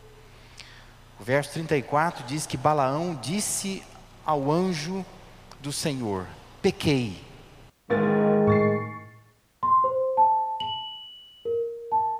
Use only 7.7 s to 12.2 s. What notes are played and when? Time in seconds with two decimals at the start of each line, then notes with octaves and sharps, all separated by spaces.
7.90 A1 D#3 G#3 A#3 A6
8.47 A2 C#6 A6 C7
9.63 C6
9.84 C5
10.17 A5
10.60 F#7
11.45 A#4
11.92 A5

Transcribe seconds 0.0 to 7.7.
O verso 34 diz que Balaão disse ao anjo do Senhor: Pequei,